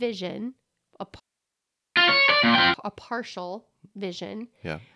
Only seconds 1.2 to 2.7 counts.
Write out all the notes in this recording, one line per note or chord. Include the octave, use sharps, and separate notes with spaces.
F4
C#5
D5
A#2
F4 G5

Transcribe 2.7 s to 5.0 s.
partial vision, Yeah.